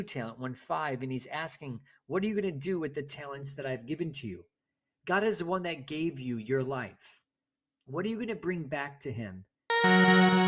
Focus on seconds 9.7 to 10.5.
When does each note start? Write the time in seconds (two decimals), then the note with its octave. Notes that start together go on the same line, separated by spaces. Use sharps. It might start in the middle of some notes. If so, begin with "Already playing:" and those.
Already playing: A#4
9.84 F#3
10.08 F#3
10.32 F#3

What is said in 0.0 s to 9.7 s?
talent, one five, and he's asking, What are you going to do with the talents that I've given to you? God is the one that gave you your life. What are you going to bring back to him